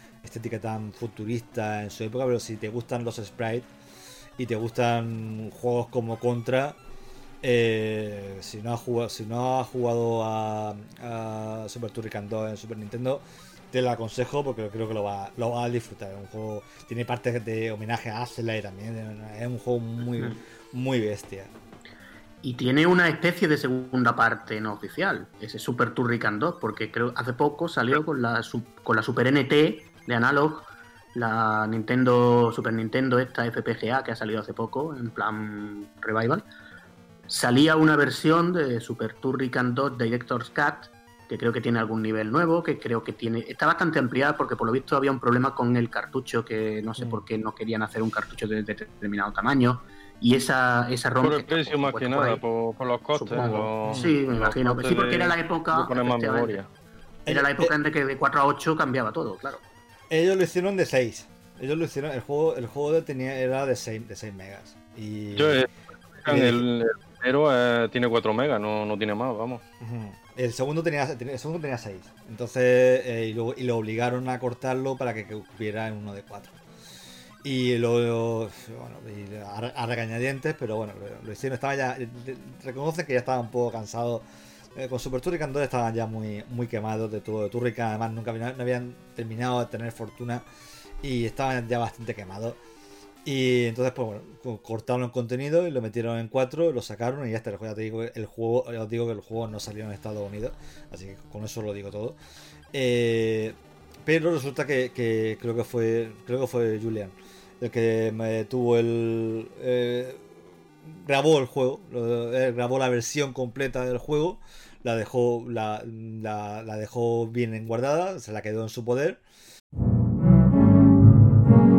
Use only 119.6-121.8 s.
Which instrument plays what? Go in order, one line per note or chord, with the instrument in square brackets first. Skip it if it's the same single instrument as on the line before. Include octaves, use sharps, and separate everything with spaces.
[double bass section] F1 A#1 G2
C2 E3 F#3
G#1 G3 A3 C#4
G#1 C#2 A2
B2 F#3 G#3 A#3 C#4